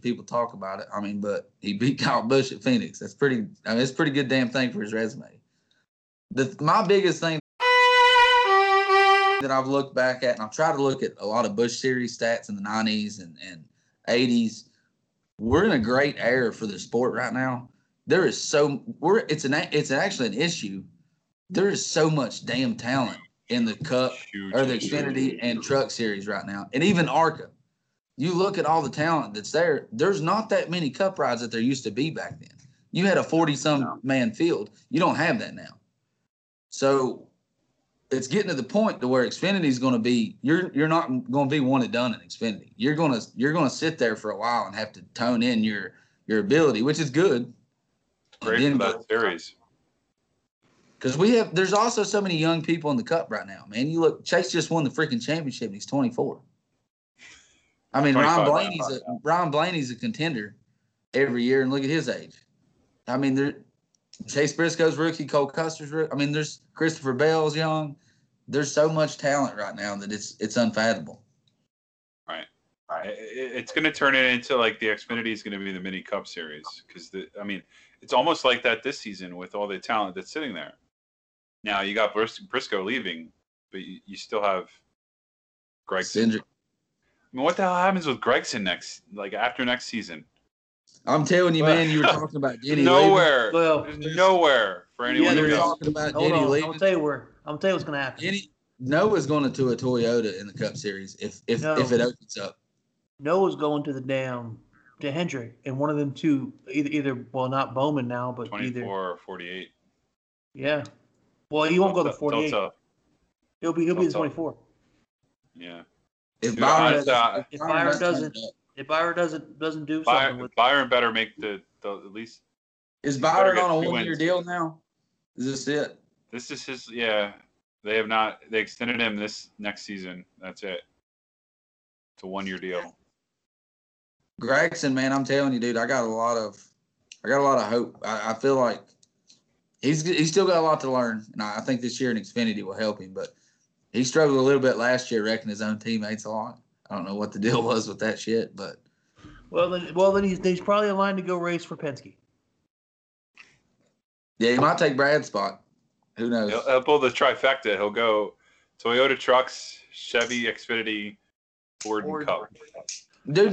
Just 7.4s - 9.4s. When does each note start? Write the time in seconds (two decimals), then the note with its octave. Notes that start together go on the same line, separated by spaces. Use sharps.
7.61 B4
8.47 G4
8.89 G4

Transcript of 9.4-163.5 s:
that I've looked back at, and I've tried to look at a lot of Busch series stats in the '90s and and '80s. We're in a great era for the sport right now. There is so we're it's an it's actually an issue. There is so much damn talent in the Cup or the Xfinity and Truck Series right now, and even ARCA. You look at all the talent that's there. There's not that many Cup rides that there used to be back then. You had a forty-some man field. You don't have that now. So it's getting to the point to where Xfinity is going to be. You're you're not going to be one and done in Xfinity. You're gonna you're gonna sit there for a while and have to tone in your your ability, which is good. Great for that series. Because we have, there's also so many young people in the cup right now, man. You look, Chase just won the freaking championship. and He's 24. I mean, Ryan Blaney's a Ryan Blaney's a contender every year, and look at his age. I mean, there, Chase Briscoe's rookie, Cole Custer's rookie. I mean, there's Christopher Bell's young. There's so much talent right now that it's it's unfathomable. Right, I- It's going to turn it into like the Xfinity is going to be the mini Cup series because the I mean it's almost like that this season with all the talent that's sitting there. Now you got Bris- Briscoe leaving, but you, you still have Gregson. Cindric. I mean, what the hell happens with Gregson next, like after next season? I'm telling you, man. You were talking about Denny. leaving. nowhere. Well, There's nowhere for anyone Yeah, to You were there is. go. talking about hold Denny on. I'm leaving. gonna tell you where. I'm gonna tell you what's gonna happen. Denny Noah's going to a Toyota in the Cup Series if if No. if it opens up. Noah's going to the damn to Hendrick, and one of them two, either either well, not Bowman now, but either 24 or 48. yeah. Well, he won't go to Delta- 48. Delta. He'll be he'll be the 24. Yeah. If Dude, Byron, honestly, I- If Byron doesn't, if Byron doesn't doesn't do something Byron, with, Byron better make the, the at least. is better Byron on a one year deal now? Is this it? This is his. Yeah, they have not. They extended him this next season. That's it. It's a one year deal. Gregson, man, I'm telling you, dude, I got a lot of, I got a lot of hope. I, I feel like he's he's still got a lot to learn, and I, I think this year in Xfinity will help him. But he struggled a little bit last year, wrecking his own teammates a lot. I don't know what the deal was with that shit, but well then well then he's he's probably aligned to go race for Penske. yeah, he might take Brad's spot. Who knows? He'll, he'll pull the trifecta. He'll go Toyota trucks, Chevy, Xfinity, Ford, and Cup. Dude,